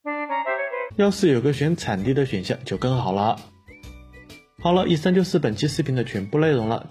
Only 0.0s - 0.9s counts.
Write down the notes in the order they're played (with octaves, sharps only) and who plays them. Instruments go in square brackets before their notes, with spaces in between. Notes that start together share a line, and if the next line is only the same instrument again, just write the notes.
[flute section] D4
C#4 A#5
G4 C5 E5
C#5
B4 C5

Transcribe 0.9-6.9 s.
要是有个选产地的选项就更好了。好了，以上就是本期视频的全部内容了。